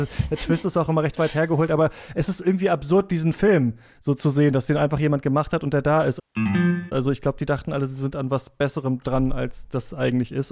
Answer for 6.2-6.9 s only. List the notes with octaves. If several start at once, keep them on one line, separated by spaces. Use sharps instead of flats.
A2
G2
F3